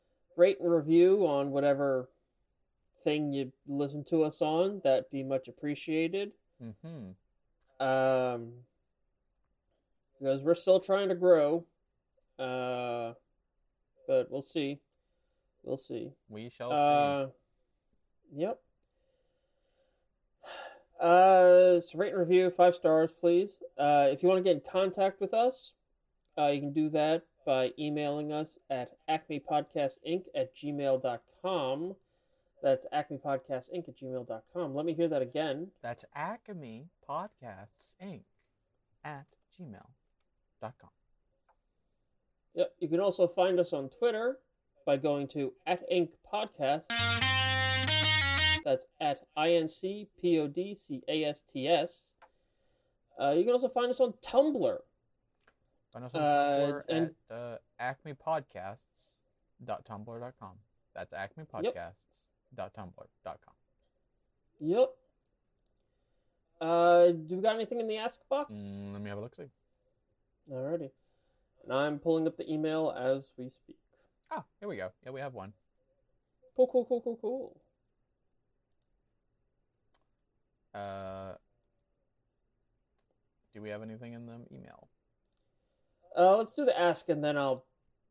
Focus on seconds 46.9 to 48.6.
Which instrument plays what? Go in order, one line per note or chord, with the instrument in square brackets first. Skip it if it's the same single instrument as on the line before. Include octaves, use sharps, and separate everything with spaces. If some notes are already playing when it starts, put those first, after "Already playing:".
Already playing: [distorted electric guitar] A#3
[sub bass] G2
[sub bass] G2 [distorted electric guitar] C4
[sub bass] G#2 [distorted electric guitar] D#4
[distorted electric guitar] D#4
[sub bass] G2
[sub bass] F2 [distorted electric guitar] C#4
[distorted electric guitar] D#4